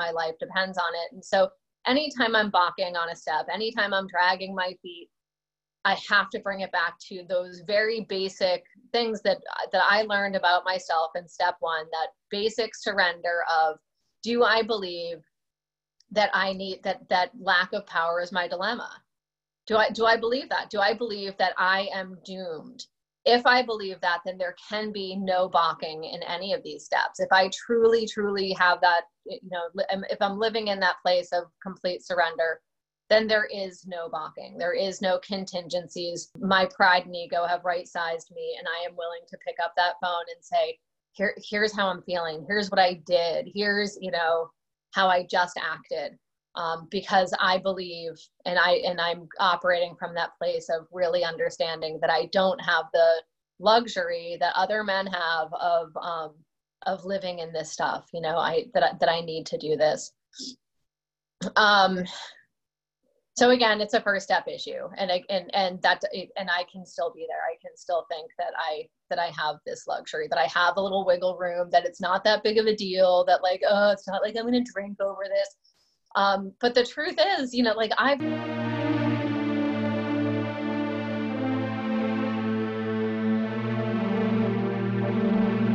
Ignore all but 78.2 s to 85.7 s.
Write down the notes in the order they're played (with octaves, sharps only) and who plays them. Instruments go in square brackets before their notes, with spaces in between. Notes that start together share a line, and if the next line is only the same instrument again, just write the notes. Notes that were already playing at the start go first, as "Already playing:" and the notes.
Already playing: [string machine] A#2 D#4
D4
A2
A2 D4
D4
A2 C4
A3
A2
A#2 A3
G3
A#2 G3
A3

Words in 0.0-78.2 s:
my life depends on it. And so anytime i'm balking on a step anytime i'm dragging my feet I have to bring it back to those very basic things that that I learned about myself in step 1 that basic surrender of do I believe that I need that that lack of power is my dilemma? Do I do I believe that? Do I believe that I am doomed? If I believe that then there can be no balking in any of these steps. If I truly truly have that you know if I'm living in that place of complete surrender then there is no balking. There is no contingencies. My pride and ego have right sized me, and I am willing to pick up that phone and say, Here, here's how I'm feeling. Here's what I did. Here's, you know, how I just acted. Um, because I believe and I and I'm operating from that place of really understanding that I don't have the luxury that other men have of um, of living in this stuff. You know, I that that I need to do this. Um, so again it's a first step issue and I, and and that and i can still be there. I can still think that i that i have this luxury that i have a little wiggle room that it's not that big of a deal that like oh it's not like i'm going to drink over this. Um, but the truth is you know like i've